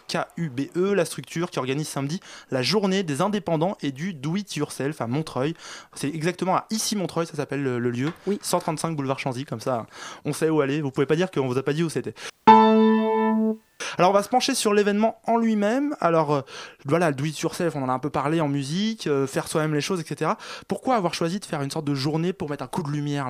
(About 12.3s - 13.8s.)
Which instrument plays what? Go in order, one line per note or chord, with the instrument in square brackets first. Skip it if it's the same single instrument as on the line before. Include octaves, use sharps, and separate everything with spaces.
[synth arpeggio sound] A3 [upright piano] A4 A5 B5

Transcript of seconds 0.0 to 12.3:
K-U-B-E, la structure qui organise samedi la journée des indépendants et du do it yourself à Montreuil. C'est exactement à ici Montreuil, ça s'appelle le, le lieu. Oui. 135 boulevard Chanzy, comme ça on sait où aller. Vous pouvez pas dire qu'on vous a pas dit où c'était.